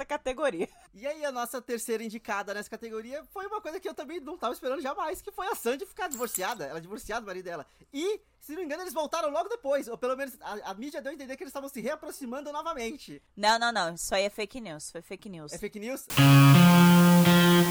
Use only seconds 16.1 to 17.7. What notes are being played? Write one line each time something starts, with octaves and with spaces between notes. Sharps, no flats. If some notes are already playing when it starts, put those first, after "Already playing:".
C#3
F3
F3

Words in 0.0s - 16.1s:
categoria. E aí, a nossa terceira indicada nessa categoria foi uma coisa que eu também não tava esperando jamais, que foi a Sandy ficar divorciada. Ela divorciada do marido dela. E, se não me engano, eles voltaram logo depois. Ou pelo menos a, a mídia deu a entender que eles estavam se reaproximando novamente. Não, não, não. Isso aí é fake news. Foi fake news. É fake news?